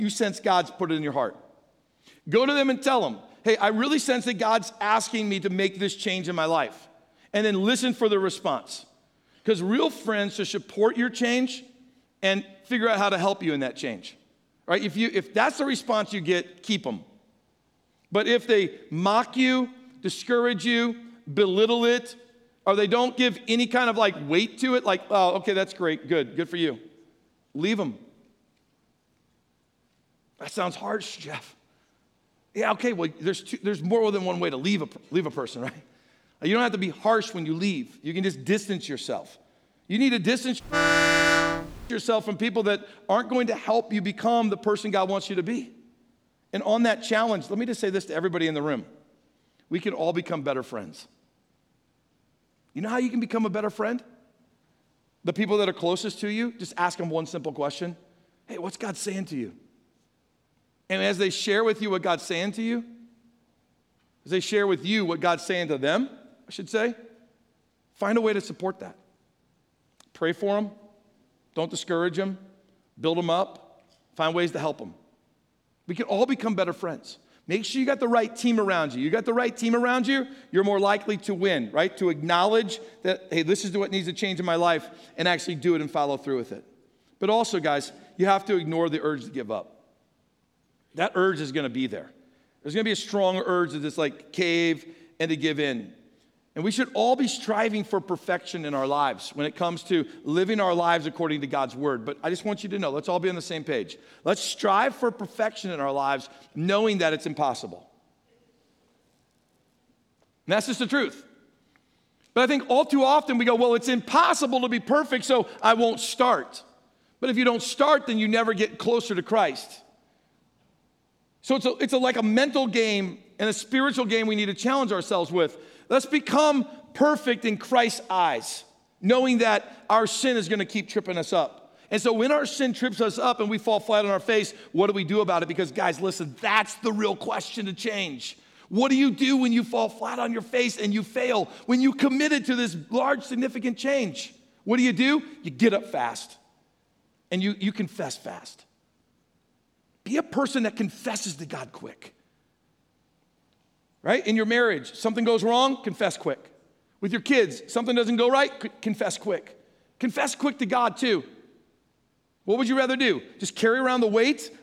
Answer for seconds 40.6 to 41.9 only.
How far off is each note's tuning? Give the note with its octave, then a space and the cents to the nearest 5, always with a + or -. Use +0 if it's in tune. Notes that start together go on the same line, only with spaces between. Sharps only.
E3 +0 D4 +0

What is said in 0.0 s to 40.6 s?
you sense God's put it in your heart. Go to them and tell them, hey, I really sense that God's asking me to make this change in my life. And then listen for the response. Because real friends should support your change and figure out how to help you in that change. Right? If, you, if that's the response you get, keep them. But if they mock you, discourage you, belittle it, or they don't give any kind of like weight to it, like, oh, okay, that's great, good, good for you. Leave them. That sounds harsh, Jeff. Yeah, okay, well, there's, two, there's more than one way to leave a, leave a person, right? You don't have to be harsh when you leave. You can just distance yourself. You need to distance